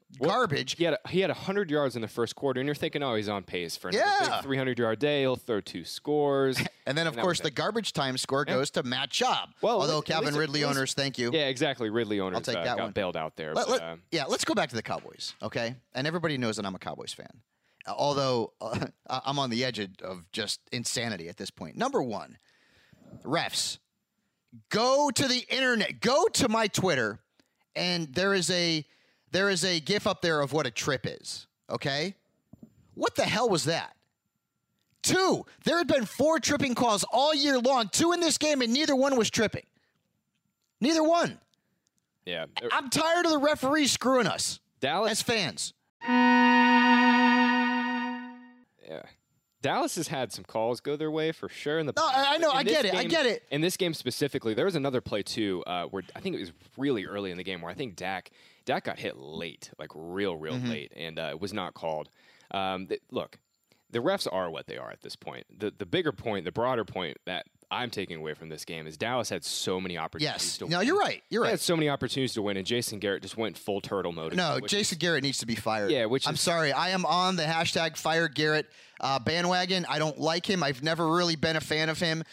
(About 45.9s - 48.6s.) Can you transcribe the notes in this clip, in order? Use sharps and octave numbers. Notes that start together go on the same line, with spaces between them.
B3 A#5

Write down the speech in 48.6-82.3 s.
Yeah. Dallas has had some calls go their way for sure. In the No, I- I know, I get it, I get it. In this game specifically, there was another play too, uh, where I think it was really early in the game where I think Dak Dak got hit late, like real, real Mm-hmm. late, and uh, it was not called. Um, th- look, the refs are what they are at this point. The the bigger point, the broader point that I'm taking away from this game is Dallas had so many opportunities. Yes. to No, win. you're right. You're They right. had so many opportunities to win, and Jason Garrett just went full turtle mode. No, Jason Garrett needs to be fired. Yeah, which I'm is- sorry. I am on the hashtag fire Garrett uh, bandwagon. I don't like him. I've never really been a fan of him.